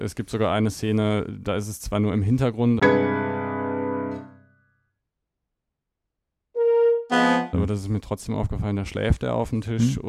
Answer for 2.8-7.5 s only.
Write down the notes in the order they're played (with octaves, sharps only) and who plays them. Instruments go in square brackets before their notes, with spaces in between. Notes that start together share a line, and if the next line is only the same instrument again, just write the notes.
[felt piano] G2 C3 G#3 B4 G#6 C#7
[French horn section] A#4
[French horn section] F3 G#3 C4 [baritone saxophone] B3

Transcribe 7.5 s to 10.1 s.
aber das ist mir trotzdem aufgefallen, da schläft er auf dem Tisch mhm.